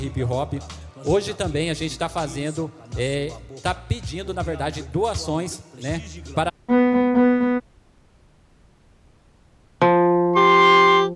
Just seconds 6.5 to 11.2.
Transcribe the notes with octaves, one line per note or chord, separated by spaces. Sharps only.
B3
B3
F3
G4 C6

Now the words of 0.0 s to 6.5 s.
hip hop, hoje também a gente está fazendo, é, tá pedindo, na verdade, doações, né? Para